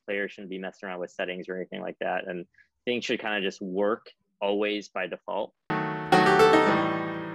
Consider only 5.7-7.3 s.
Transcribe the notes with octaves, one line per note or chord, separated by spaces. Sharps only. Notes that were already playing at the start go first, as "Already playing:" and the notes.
Already playing: D#3 F#3 A3
D#3 F#3 A3 F#4
G4
A4
D#4
A2 E3 G3